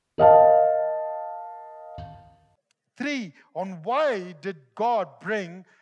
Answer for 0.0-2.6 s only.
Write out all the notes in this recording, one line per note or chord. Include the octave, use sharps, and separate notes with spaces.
A#4 D#5 F5 A5